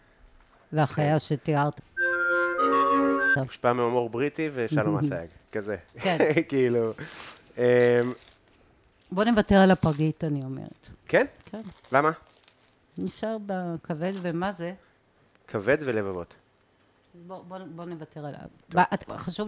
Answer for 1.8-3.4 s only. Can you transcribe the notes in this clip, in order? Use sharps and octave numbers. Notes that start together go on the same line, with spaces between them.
F4 C5 G6
F6
F4 C5
C#4 G4 A#4 C#5 D#6
C#6
C#4 G4 A#4 C#5 C#6
C#5 G6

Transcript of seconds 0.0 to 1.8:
והחיה שתיארת.